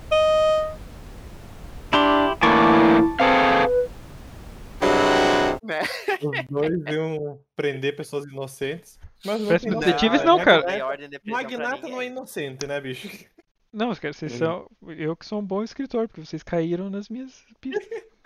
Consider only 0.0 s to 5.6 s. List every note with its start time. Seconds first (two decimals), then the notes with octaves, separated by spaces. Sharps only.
0.12 D#5
1.93 D4 E4 G4 C6
2.43 A2 D3 E3 A#3 E4 A5 C#6 D6
3.20 C4 G#4 A4 B4 F5
4.82 G2 C3 F#3 G#3 E4 F#4